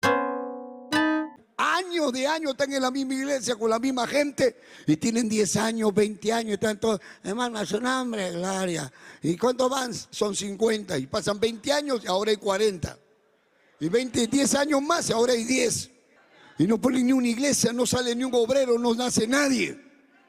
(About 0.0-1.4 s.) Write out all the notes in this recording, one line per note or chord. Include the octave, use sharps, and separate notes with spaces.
B3 C#4 C5
D#4 A5 B5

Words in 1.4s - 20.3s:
años de años están en la misma iglesia con la misma gente y tienen 10 años, 20 años, y están todos, hermano, es un hambre, Gloria. ¿Y cuántos van? Son 50 y pasan 20 años y ahora hay 40. Y 20, 10 años más y ahora hay 10. Y no ponen ni una iglesia, no sale ni un obrero, no nace nadie.